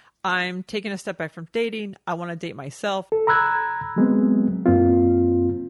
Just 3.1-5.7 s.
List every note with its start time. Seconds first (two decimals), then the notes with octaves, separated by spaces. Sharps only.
3.12 A4
3.27 A#5 B5 E6 F#6 G#6
3.96 F#3 G#3 B3 C4
4.66 F#2 A#3 C4 F4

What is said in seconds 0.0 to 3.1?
I'm taking a step back from dating. I want to date myself.